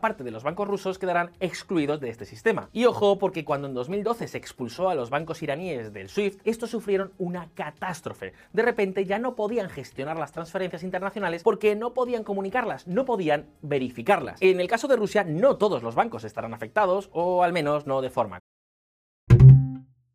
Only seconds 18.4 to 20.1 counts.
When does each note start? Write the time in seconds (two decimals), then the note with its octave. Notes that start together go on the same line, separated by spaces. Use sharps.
19.30 A#2
19.39 C3
19.49 C4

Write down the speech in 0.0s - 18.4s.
parte de los bancos rusos quedarán excluidos de este sistema. Y ojo, porque cuando en 2012 se expulsó a los bancos iraníes del SWIFT, estos sufrieron una catástrofe. De repente ya no podían gestionar las transferencias internacionales porque no podían comunicarlas, no podían verificarlas. En el caso de Rusia, no todos los bancos estarán afectados, o al menos no de forma